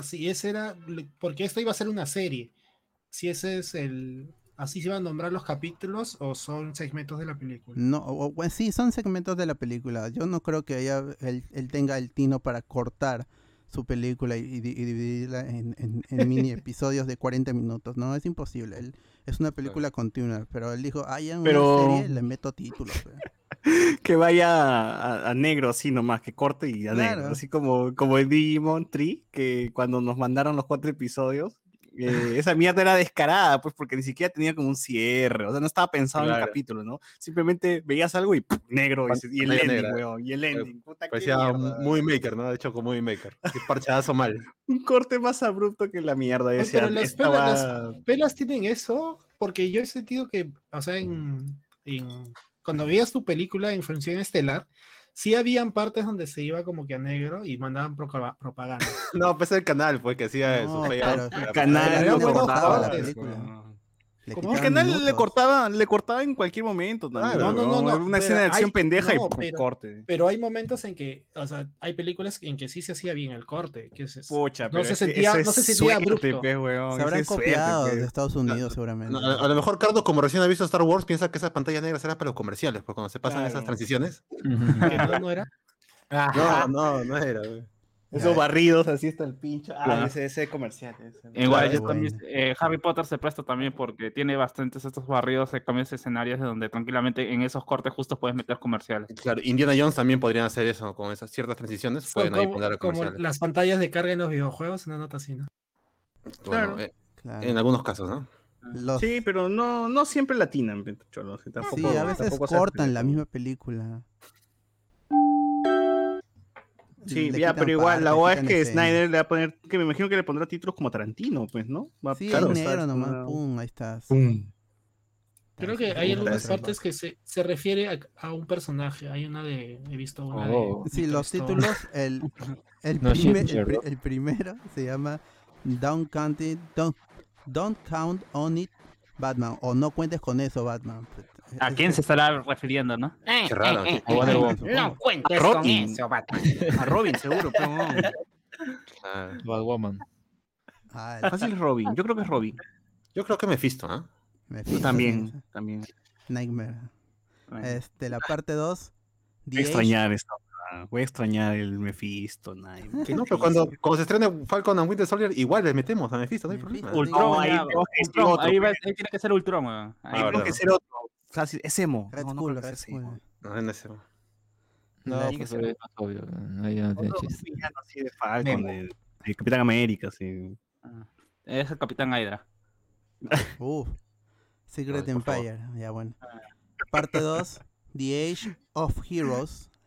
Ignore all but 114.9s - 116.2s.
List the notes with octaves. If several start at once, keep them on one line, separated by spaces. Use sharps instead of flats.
D4 G5
F#4 E5 G6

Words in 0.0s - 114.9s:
Si ese era. Porque esto iba a ser una serie. Si ese es el. Así se iban a nombrar los capítulos o son segmentos de la película. No, o- o- sí, son segmentos de la película. Yo no creo que ella, él, él tenga el tino para cortar su película y, y di- y dividirla en, en- en mini episodios de 40 minutos. No, es imposible. Él, es una película continua, pero él dijo, ya en Pero- una serie le meto títulos. pues". Que vaya a, a negro así nomás, que corte y a Claro. negro. Así como, como el Digimon Tree, que cuando nos mandaron los cuatro episodios, eh, esa mierda era descarada, pues porque ni siquiera tenía como un cierre, o sea, no estaba pensado en el capítulo, ¿no? Simplemente veías algo y ¡pum! negro, y, el ending, negra. weón, y el ending. Puta, Parecía muy maker, ¿no? De hecho, como muy maker. Qué parchadazo mal. Un corte más abrupto que la mierda. Decía, pero las estaba- pelas, las pelas tienen eso, porque yo he sentido que, o sea, en, en- cuando veías tu película en función estelar, sí habían partes donde se iba como que a negro y mandaban propaganda. No, pues el canal, pues, que hacía No, eso. Pero- canal la cortes, película. Le cortaba, le cortaba en cualquier momento. Claro, no, no, no, Una escena de acción hay- pendeja y pero- corte. Pero hay momentos en que, o sea, hay películas en que sí se hacía bien el corte. Que es, Pucha, no pero se que sentía, no se sentía suerte, abrupto. weón, Se habrán suerte, copiado de Estados Unidos seguramente. No, a, a lo mejor Carlos, como recién ha visto Star Wars, piensa que esas pantallas negras eran para los comerciales, pues cuando se pasan Claro. esas transiciones. que no, no era. No, no, no era. güey. Esos barridos, así está el pincho. Ah, Claro. ese, ese comercial. ese. Igual, Claro, yo bueno. también, eh, Harry Potter se presta también porque tiene bastantes estos barridos de cambios de escenarios de donde tranquilamente en esos cortes justos puedes meter comerciales. Claro, Indiana Jones también podrían hacer eso, con esas ciertas transiciones, pueden ahí como, poner como las pantallas de carga en los videojuegos, una nota así, ¿no? Bueno, Claro. eh, Claro. en algunos casos, ¿no? Los- Sí, pero no, no siempre latinan, cholo. sí, tampoco, sí, a veces tampoco se- cortan la misma película.